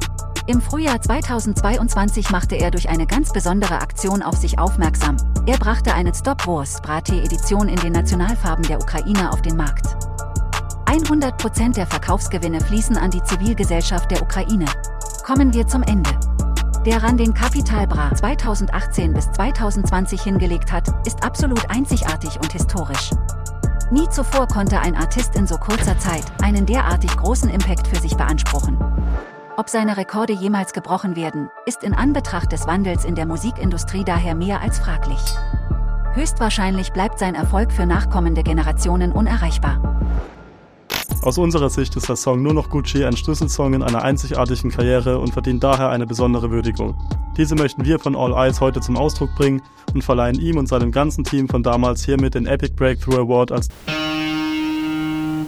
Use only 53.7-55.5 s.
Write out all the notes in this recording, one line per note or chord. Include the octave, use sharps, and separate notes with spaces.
D#3 D#4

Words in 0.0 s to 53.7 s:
Im Frühjahr 2022 machte er durch eine ganz besondere Aktion auf sich aufmerksam. Er brachte eine Stop Wars Brattee Edition in den Nationalfarben der Ukraine auf den Markt. 100% der Verkaufsgewinne fließen an die Zivilgesellschaft der Ukraine. Kommen wir zum Ende. Der Run, den Capital Bra 2018 bis 2020 hingelegt hat, ist absolut einzigartig und historisch. Nie zuvor konnte ein Artist in so kurzer Zeit einen derartig großen Impact für sich beanspruchen. Ob seine Rekorde jemals gebrochen werden, ist in Anbetracht des Wandels in der Musikindustrie daher mehr als fraglich. Höchstwahrscheinlich bleibt sein Erfolg für nachkommende Generationen unerreichbar. Aus unserer Sicht ist der Song Nur noch Gucci ein Schlüsselsong in einer einzigartigen Karriere und verdient daher eine besondere Würdigung. Diese möchten wir von All Eyes heute zum Ausdruck bringen und verleihen ihm und seinem ganzen Team von damals hiermit den Epic Breakthrough Award als